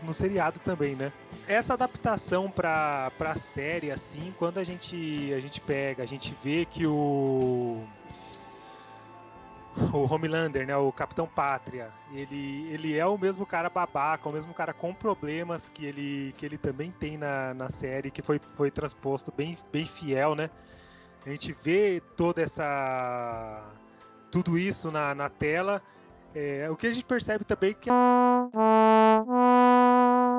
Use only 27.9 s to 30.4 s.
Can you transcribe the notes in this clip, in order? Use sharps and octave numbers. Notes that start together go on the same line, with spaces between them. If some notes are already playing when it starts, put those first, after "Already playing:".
Already playing: B3
A3
B3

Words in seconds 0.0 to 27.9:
no seriado também, né? Essa adaptação pra, pra série, assim, quando a gente, a gente pega, a gente vê que o. o Homelander, né, o Capitão Pátria, ele, ele é o mesmo cara babaca, o mesmo cara com problemas que ele, que ele também tem na, na série, que foi, foi transposto bem, bem fiel, né? A gente vê toda essa. tudo isso na, na tela. É, o que a gente percebe também é que